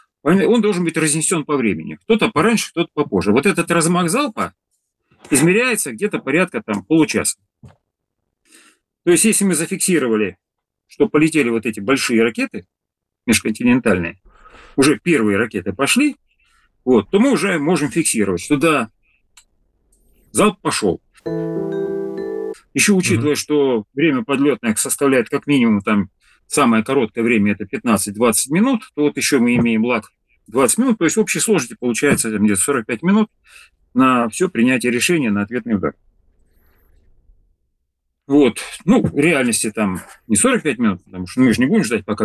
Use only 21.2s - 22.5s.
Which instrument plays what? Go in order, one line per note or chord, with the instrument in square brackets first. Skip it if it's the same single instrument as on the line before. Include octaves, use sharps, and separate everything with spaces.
[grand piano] E3 [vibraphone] A4
[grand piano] G3
[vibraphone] G4
[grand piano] G3
[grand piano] G3 [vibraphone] A4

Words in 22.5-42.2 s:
Еще учитывая, mm-hmm. что время подлетное составляет как минимум там самое короткое время это 15-20 минут, то вот еще мы имеем лак 20 минут, то есть в общей сложности получается где-то 45 минут на все принятие решения на ответный удар. Вот. Ну, в реальности там не 45 минут, потому что мы же не будем ждать, пока